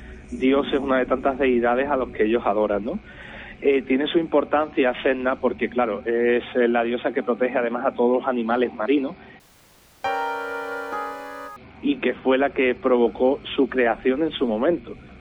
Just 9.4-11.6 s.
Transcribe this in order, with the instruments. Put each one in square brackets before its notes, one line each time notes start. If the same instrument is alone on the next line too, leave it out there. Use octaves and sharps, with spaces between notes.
[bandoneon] C#4 B4 D5 [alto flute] A#4 [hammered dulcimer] C#5 E5 A#5 [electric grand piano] G5
[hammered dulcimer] G#4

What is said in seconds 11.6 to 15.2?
y que fue la que provocó su creación en su momento,